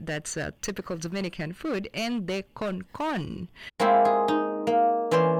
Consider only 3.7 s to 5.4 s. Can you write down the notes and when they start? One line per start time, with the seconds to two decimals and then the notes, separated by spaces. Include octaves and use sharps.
3.80 G#3 A#3 C4 E4 F4 G4
4.05 G#4
4.28 D#4
4.67 A#3
5.11 E3 C#4 C5 D5 C6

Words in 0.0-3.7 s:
That's a typical Dominican food. And the con con